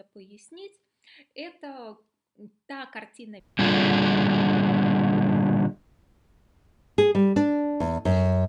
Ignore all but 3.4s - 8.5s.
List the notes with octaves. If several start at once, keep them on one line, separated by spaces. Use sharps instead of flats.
A#2 D3 G3 F4 G#4
G#4
G3
D4
E2
F#2